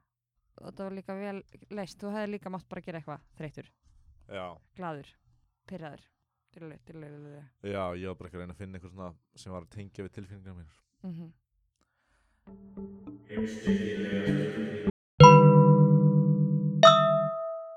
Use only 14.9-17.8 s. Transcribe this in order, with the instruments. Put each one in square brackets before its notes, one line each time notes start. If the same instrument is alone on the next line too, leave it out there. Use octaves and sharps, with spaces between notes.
[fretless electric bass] D3 D#3 G3 [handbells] B4 B5
[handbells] E5 D#6 E6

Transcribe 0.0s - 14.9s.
það var líka vel leist þú hefði líka mátt bara gera eitthvað þreytur, já, gladur, pyrraður Dillu, dillu, dillu, já, ég var bara ekki að reyna að finna eitthvað svona sem var að tengja við tilfinningar mér Mhm.